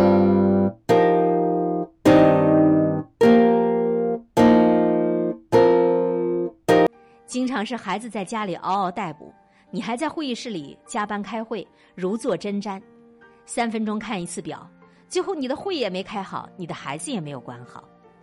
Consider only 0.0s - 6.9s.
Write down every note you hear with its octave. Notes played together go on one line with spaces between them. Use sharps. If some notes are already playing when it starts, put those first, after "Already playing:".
Already playing: G2 G3 C4 F4
F3 D#4 G4 A#4
G2 D#3 C4 D#4 G4
F3 A#3 G4 A#4
F3 A#3 D#4
F3 C4 F4 A#4
F3 D#4 G4 A#4